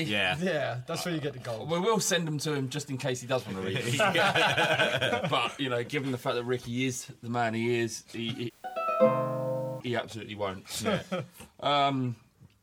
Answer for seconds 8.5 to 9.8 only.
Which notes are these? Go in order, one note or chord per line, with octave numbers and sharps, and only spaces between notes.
F#5
E5
D#5
C3 D#3 A3 D#4 C5